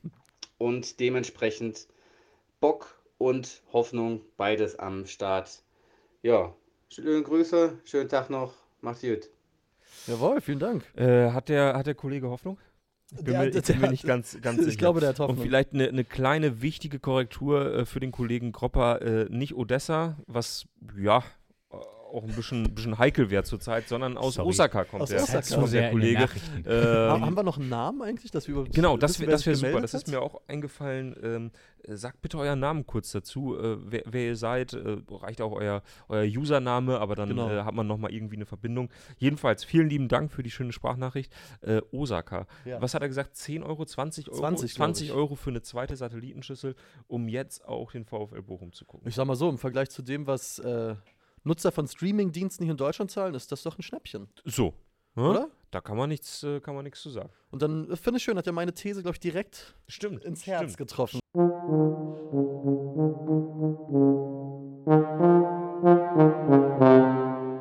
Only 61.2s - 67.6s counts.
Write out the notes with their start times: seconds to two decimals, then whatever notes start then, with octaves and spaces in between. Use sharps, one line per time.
61.36 F3
61.68 D#3
62.32 C#3
62.64 C#3
62.96 D#3
63.28 D#3
63.60 D#3
63.91 C#3
64.87 D#3
65.19 F3
65.84 F3
66.16 D#3
66.48 C#3
66.79 C3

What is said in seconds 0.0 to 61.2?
Und dementsprechend Bock und Hoffnung, beides am Start. Ja, schöne Grüße, schönen Tag noch, macht's gut. Jawohl, vielen Dank. Äh, hat, der, hat der Kollege Hoffnung? Ich bin, Der- mir, ich der bin mir hat- nicht ganz, ganz ich sicher. glaube, der hat Hoffnung. Und vielleicht eine, eine kleine wichtige Korrektur äh, für den Kollegen Gropper. Äh, nicht Odessa, was ja auch ein bisschen, bisschen heikel wäre zurzeit, sondern aus Sorry. Osaka kommt Aus der, Osaka. Zu der Kollege. Ähm, haben wir noch einen Namen eigentlich, dass wir überhaupt Genau, das wäre wär super. gemeldet Das ist hat? mir auch eingefallen. Ähm, äh, sagt bitte euren Namen kurz dazu, äh, wer, wer ihr seid. Äh, reicht auch euer, euer Username, aber dann Genau. äh, hat man nochmal irgendwie eine Verbindung. Jedenfalls, vielen lieben Dank für die schöne Sprachnachricht. Äh, Osaka. Ja. Was hat er gesagt? 10 Euro, 20 Euro? 20, glaub 20 ich. Euro für eine zweite Satellitenschüssel, um jetzt auch den VfL Bochum zu gucken. Ich sag mal so, im Vergleich zu dem, was äh, Nutzer von Streaming-Diensten hier in Deutschland zahlen, ist das doch ein Schnäppchen, So. ne? oder? Da kann man nichts, äh, kann man nichts zu sagen. Und dann äh, finde ich schön, hat ja meine These, glaube ich, direkt Stimmt. ins Herz stimmt, getroffen.